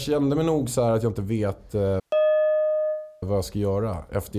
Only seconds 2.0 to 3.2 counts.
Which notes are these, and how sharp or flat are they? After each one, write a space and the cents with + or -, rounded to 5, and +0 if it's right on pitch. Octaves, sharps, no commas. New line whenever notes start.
D#5 -20